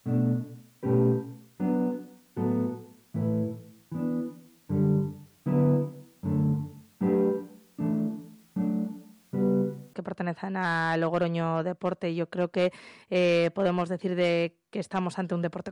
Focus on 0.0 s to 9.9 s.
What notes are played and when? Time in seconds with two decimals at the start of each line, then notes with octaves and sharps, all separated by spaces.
0.06 B2 A3 D4
0.83 B2 A3 C#4 G4 B4
1.60 F#3 B3 D4
2.37 A2 F#3 B3 F#4 A4
3.14 A2 E3 A3 E4 B4
3.92 E3 B3 D4
4.69 F#2 D3 G3
5.46 D3 F#3 B3 E4 B4
6.23 F#2 D3 A3
7.01 F#3 A3 D4 G4 B4
7.79 E3 A3 D4
8.56 F#3 A3 D4
9.33 C#3 G3 B3 F#4 B4